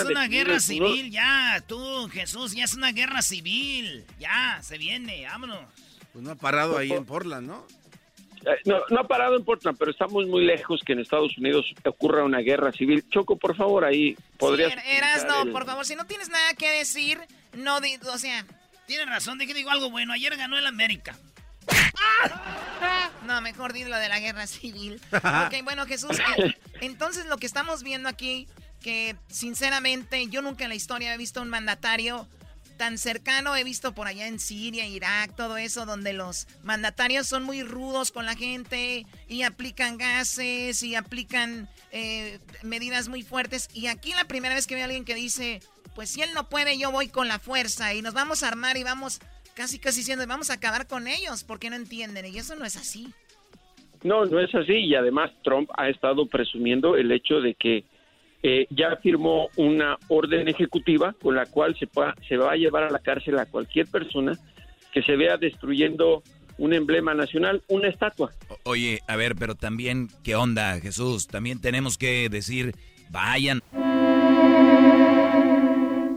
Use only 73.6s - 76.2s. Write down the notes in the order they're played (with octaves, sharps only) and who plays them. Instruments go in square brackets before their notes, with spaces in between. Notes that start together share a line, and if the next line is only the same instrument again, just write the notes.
[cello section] C4 C#4 E4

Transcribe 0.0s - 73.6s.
a es una guerra civil, ya, tú, Jesús, ya es una guerra civil. Ya, se viene, vámonos. Pues no ha parado ahí en Portland, ¿no? Eh, No, no ha parado en Portland, pero estamos muy lejos que en Estados Unidos ocurra una guerra civil. Choco, por favor, ahí podrías... Sí, er- Eras, no, el- por favor, si no tienes nada que decir, no, di- o sea... Tienes razón, de que digo algo bueno. Ayer ganó el América. No, mejor di lo de la guerra civil. ok, bueno, Jesús, eh, entonces lo que estamos viendo aquí, que sinceramente yo nunca en la historia he visto un mandatario tan cercano, he visto por allá en Siria, Irak, todo eso, donde los mandatarios son muy rudos con la gente y aplican gases y aplican eh, medidas muy fuertes. Y aquí la primera vez que veo a alguien que dice, pues si él no puede, yo voy con la fuerza y nos vamos a armar y vamos casi casi diciendo, vamos a acabar con ellos porque no entienden. Y eso no es así. No, no es así. Y además Trump ha estado presumiendo el hecho de que eh, ya firmó una orden ejecutiva con la cual se, pueda- se va a llevar a la cárcel a cualquier persona que se vea destruyendo un emblema nacional, una estatua. Oye, a ver, pero también, ¿qué onda, Jesús? También tenemos que decir, vayan,